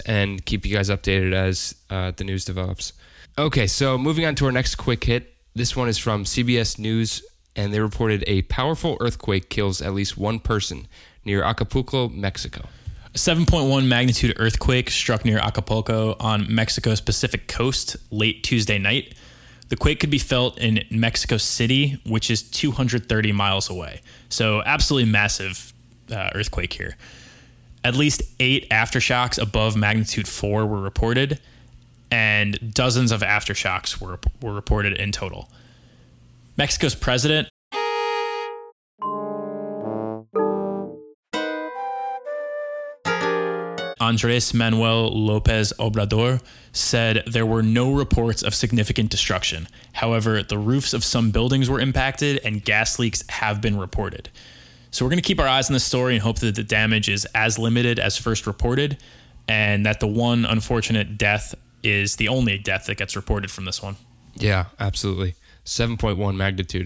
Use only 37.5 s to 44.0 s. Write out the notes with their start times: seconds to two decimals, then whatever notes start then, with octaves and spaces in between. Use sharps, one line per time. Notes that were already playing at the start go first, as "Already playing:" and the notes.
37.72 G#4 A#4
39.02 D3 G3 G#3 C6
39.82 A2
40.36 E2 A#2 G3 D#4 A4
41.33 D#4 B4 C5 F#5
41.74 G5
42.25 D5
43.05 F3 G#4 A#4
43.21 D4 G4 G#5
43.78 C#5 F#5